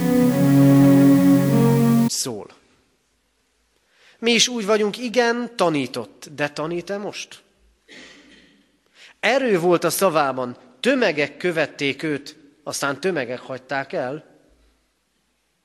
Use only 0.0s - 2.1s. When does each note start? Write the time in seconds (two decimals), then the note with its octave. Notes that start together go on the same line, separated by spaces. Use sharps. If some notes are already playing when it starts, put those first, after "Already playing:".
Already playing: C#3 F3 B3
0.32 C#3 F#3 C#4
1.11 C#3 F#3
1.51 A#3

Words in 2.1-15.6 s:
szól. Mi is úgy vagyunk, igen, tanított, de tanít-e most? Erő volt a szavában, tömegek követték őt, aztán tömegek hagyták el.